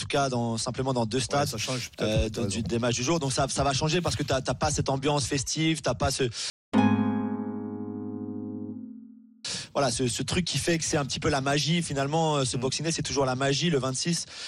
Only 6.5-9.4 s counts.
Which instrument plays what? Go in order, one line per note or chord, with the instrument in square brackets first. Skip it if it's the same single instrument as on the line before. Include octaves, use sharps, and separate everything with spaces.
[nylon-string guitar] G#2 G#5 [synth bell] A3 B3 C4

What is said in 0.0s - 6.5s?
tout cas dans simplement dans deux Ouais, stades. ça change euh, dans- du- des matchs du jour donc ça ça va changer parce que t'as pas cette ambiance festive t'as pas ce